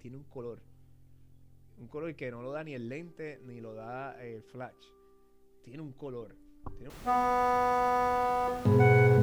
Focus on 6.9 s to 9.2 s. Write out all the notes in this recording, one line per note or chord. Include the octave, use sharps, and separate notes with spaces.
B3
G#2 B2
F#5